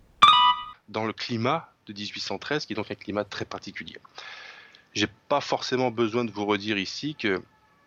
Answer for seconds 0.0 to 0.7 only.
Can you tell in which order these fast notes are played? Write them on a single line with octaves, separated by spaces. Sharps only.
D6 D#6 B5